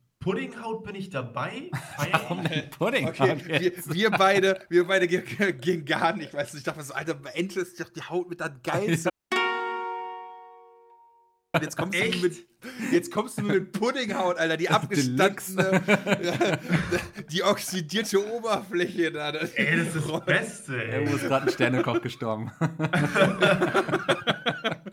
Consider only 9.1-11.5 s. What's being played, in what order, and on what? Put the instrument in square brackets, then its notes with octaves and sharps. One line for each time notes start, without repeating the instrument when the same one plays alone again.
[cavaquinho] F#4 A#4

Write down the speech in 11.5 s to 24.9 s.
Und jetzt kommst, du mit, jetzt kommst du mit Puddinghaut, Alter, die abgestandene, die oxidierte Oberfläche da. Das, Ey, das ist das Beste, Irgendwo ey. ist gerade ein Sternekoch gestorben.